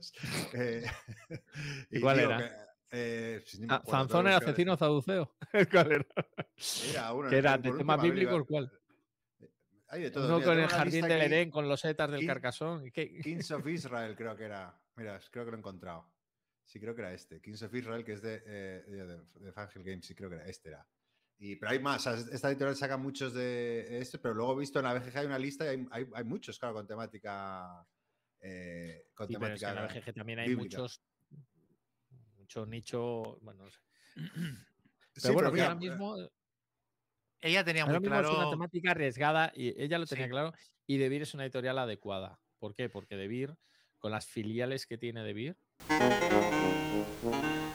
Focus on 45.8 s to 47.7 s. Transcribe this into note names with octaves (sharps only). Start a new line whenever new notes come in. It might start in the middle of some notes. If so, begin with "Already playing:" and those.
D#3
B2 G#3
G#3
F3
G#2 F#3
F3
D#3
F#2
G#2
A#2
C#3
D#3